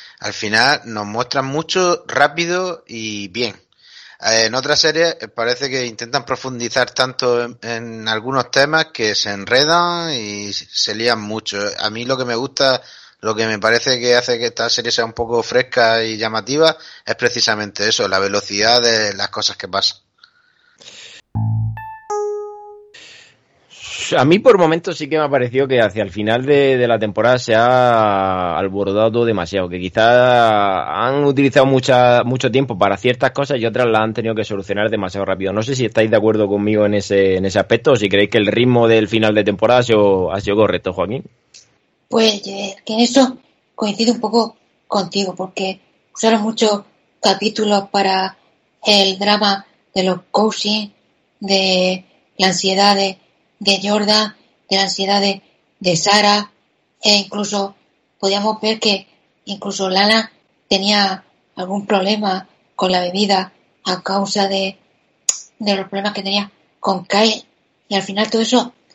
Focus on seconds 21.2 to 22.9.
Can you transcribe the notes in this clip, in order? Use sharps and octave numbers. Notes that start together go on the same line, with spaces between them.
A1
A5
G#4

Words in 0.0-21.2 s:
al final nos muestran mucho rápido y bien. En otras series eh, parece que intentan profundizar tanto en, en, algunos temas que se enredan y se lían mucho. A mí lo que me gusta, lo que me parece que hace que esta serie sea un poco fresca y llamativa es precisamente eso, la velocidad de las cosas que pasan.